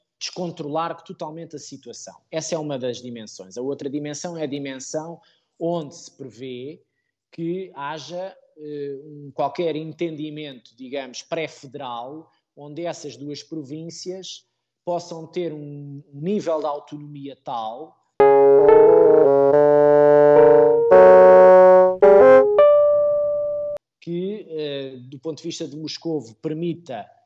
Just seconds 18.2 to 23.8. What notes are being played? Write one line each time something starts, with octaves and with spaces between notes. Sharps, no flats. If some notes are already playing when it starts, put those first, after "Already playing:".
Already playing: C#3 G#4
D3
D#3 A4
E3
D#3
C#3
D3
A#4
F#3 A4
G3 G#4
C4
D5